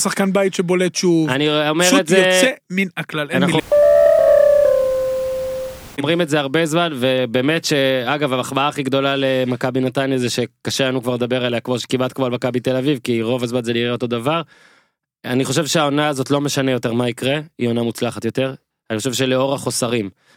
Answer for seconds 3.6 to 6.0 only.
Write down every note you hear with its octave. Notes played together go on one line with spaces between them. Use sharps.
D5
E5
E5
D#5
C#5
D5
C#5
C5